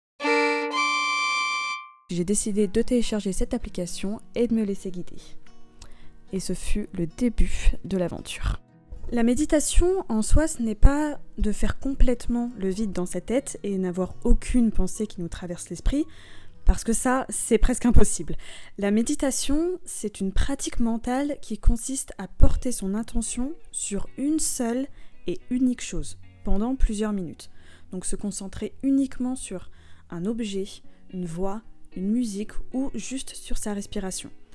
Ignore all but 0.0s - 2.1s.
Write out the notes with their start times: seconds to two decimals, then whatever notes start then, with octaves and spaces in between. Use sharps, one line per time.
0.20 D4 A#4
0.72 C6 D6